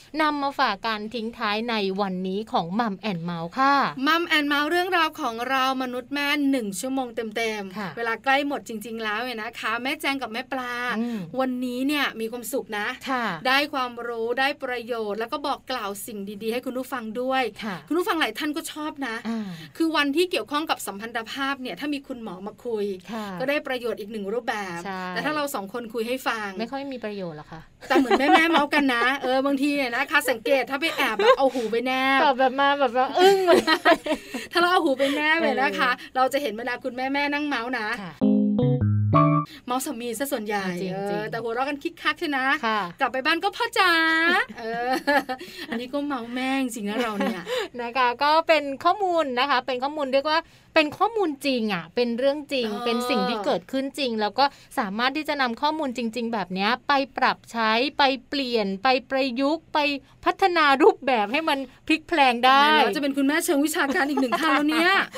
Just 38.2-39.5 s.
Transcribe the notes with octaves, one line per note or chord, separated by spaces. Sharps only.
G#3 C4
C#3 B3
G#2
D#3 D4 E5 C#6 D6